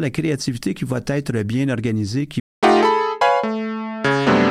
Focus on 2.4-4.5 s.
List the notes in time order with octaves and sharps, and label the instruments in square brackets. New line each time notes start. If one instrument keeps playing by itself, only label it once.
[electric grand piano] A3 D#4 F4 G4 D#5 F#5
G#4 A4 B5
B4 C#5 F5 G#5 B5
A3
C#3 G#6
F#2 C3 G3 A3 B3 D4